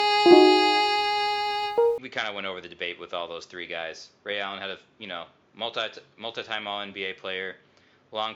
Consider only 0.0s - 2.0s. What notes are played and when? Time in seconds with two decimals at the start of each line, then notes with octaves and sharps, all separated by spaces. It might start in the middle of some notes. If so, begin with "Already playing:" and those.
Already playing: G#4
0.26 F4
0.31 D#4 F#4
1.78 A#4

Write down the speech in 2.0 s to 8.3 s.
we kind of went over the debate with all those three guys. Ray Allen had a you know multi multi time All NBA player, long